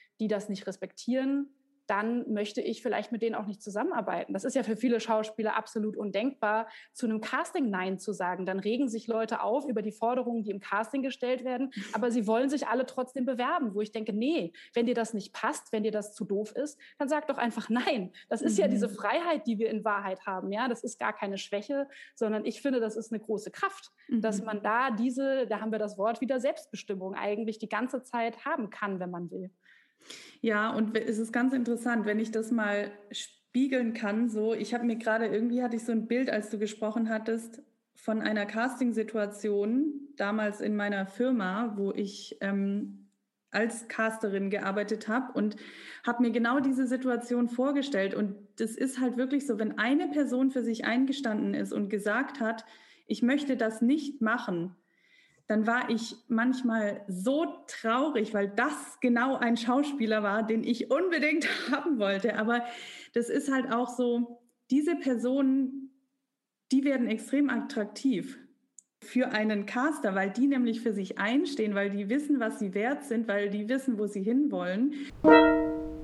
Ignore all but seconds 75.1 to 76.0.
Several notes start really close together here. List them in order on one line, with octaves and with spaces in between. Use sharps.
D#4 A#4 E5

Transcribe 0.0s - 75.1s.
die das nicht respektieren, dann möchte ich vielleicht mit denen auch nicht zusammenarbeiten. Das ist ja für viele Schauspieler absolut undenkbar, zu einem Casting Nein zu sagen. Dann regen sich Leute auf über die Forderungen, die im Casting gestellt werden, aber sie wollen sich alle trotzdem bewerben, wo ich denke, nee, wenn dir das nicht passt, wenn dir das zu doof ist, dann sag doch einfach Nein. Das ist mhm. ja diese Freiheit, die wir in Wahrheit haben. Ja, das ist gar keine Schwäche, sondern ich finde, das ist eine große Kraft, mhm. dass man da diese, da haben wir das Wort wieder Selbstbestimmung eigentlich die ganze Zeit haben kann, wenn man will. Ja, und es ist ganz interessant, wenn ich das mal spiegeln kann. So, ich habe mir gerade irgendwie hatte ich so ein Bild, als du gesprochen hattest, von einer Casting-Situation damals in meiner Firma, wo ich ähm, als Casterin gearbeitet habe und habe mir genau diese Situation vorgestellt. Und das ist halt wirklich so, wenn eine Person für sich eingestanden ist und gesagt hat, ich möchte das nicht machen, dann war ich manchmal so traurig, weil das genau ein Schauspieler war, den ich unbedingt haben wollte. Aber das ist halt auch so, diese Personen, die werden extrem attraktiv für einen Caster, weil die nämlich für sich einstehen, weil die wissen, was sie wert sind, weil die wissen, wo sie hinwollen.